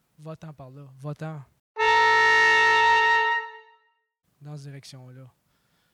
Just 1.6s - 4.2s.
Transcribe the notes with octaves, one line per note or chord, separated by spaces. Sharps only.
A4 A#5